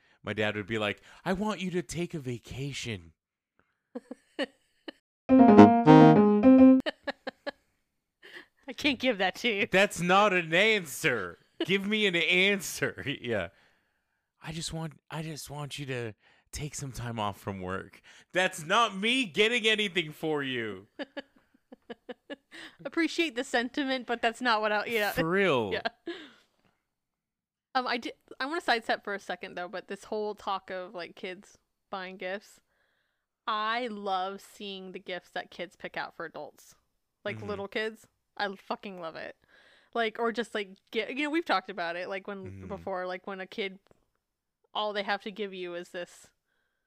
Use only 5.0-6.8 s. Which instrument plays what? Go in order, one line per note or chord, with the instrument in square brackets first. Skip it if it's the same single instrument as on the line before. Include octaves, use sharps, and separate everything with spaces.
[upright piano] C4
A#3
G#3
[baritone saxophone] G#2 [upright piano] A#3
[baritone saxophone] D#3 [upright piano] C4
[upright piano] A#3
G#3
C4
C4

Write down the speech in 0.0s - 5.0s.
My dad would be like, "I want you to take a vacation."